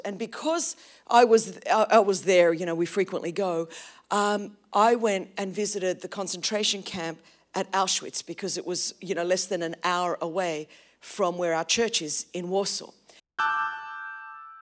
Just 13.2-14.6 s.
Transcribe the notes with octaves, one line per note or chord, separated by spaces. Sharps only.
A5 D6 E6 F#6 G6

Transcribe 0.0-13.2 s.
And because I was, I was there, you know, we frequently go, um, I went and visited the concentration camp at Auschwitz because it was, you know, less than an hour away from where our church is in Warsaw.